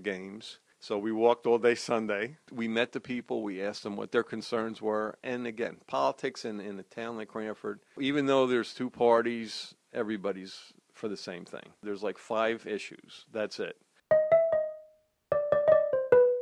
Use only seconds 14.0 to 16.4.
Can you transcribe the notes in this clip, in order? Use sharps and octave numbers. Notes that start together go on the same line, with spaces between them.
D#5
E5
D#5
D5
D5
D#5
D5
C5
B4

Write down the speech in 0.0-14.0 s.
games. So we walked all day Sunday. We met the people. We asked them what their concerns were. And again, politics in, in a town like Cranford, even though there's two parties, everybody's for the same thing. There's like five issues. That's it.